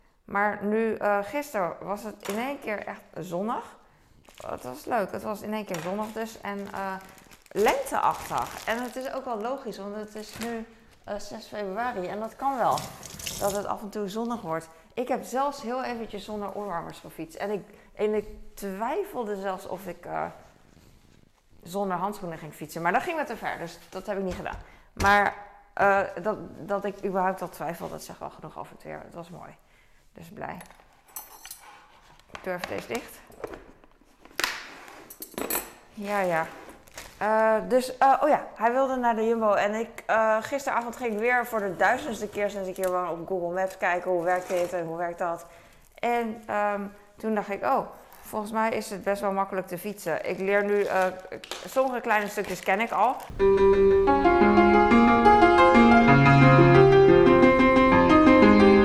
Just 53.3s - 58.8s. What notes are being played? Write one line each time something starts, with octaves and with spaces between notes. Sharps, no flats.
G3
G3
G3
G3
C#4
F4
G#3
F4
G#4
A#3
A#3
G#4
F4
C5
A#3
F5
C#3
C#3
C4
F3
G4
G4
F3
C4
C4
C4
C4
F2
D#4
C4
G#3
G4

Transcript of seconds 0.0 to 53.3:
Maar nu, eh, gisteren was het in één keer echt zonnig. Het was leuk, het was in één keer zonnig dus. En eh, lenteachtig. En het is ook wel logisch, want het is nu eh, 6 februari en dat kan wel. Dat het af en toe zonnig wordt. Ik heb zelfs heel eventjes zonder oorwarmers gefietst. En ik, en ik twijfelde zelfs of ik zonder handschoenen ging fietsen. Maar dat ging me te ver, dus dat heb ik niet gedaan. Maar eh, dat, dat ik überhaupt al twijfel, dat zegt wel genoeg over het weer. Het was mooi. Dus blij. Ik even deze dicht. Ja, ja. Eh, dus, eh, oh ja, hij wilde naar de Jumbo. En ik, gisteravond ging ik weer voor de duizendste keer sinds ik hier woon op Google Maps kijken hoe werkt dit en hoe werkt dat. En ehm, toen dacht ik, oh, volgens mij is het best wel makkelijk te fietsen. Ik leer nu, eh, sommige kleine stukjes ken ik al.